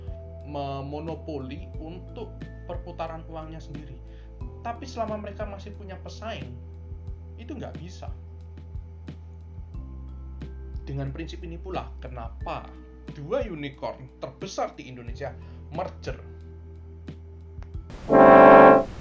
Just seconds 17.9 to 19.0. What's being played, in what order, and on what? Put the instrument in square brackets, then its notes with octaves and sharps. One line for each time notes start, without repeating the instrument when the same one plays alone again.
[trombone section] D3 G3 A3 C4 C#4 E4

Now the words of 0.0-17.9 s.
memonopoli untuk perputaran uangnya sendiri tapi selama mereka masih punya pesaing, itu nggak bisa. Dengan prinsip ini pula, kenapa dua unicorn terbesar di Indonesia merger?